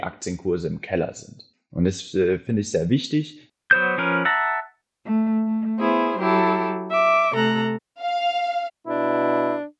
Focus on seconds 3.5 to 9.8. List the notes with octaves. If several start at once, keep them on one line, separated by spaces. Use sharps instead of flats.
F#3 B3 C5 G6
F3 C#4 A#4 B4
E5 F#5 A5 A#5
A3
A3
B3 E4 G#4 C5
F#3 E4 G4 A4
E5 D6
C3 A3 A4 A#5 F#6
F5
B2 D4 E4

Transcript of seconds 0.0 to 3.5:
Aktienkurse im Keller sind. Und das äh, finde ich sehr wichtig.